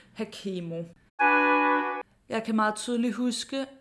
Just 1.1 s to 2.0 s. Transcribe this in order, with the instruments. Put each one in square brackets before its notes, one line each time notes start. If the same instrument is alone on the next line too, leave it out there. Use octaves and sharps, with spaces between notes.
[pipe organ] D4 F#4 B4 [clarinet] G#5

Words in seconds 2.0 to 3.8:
Jeg kan meget tydeligt huske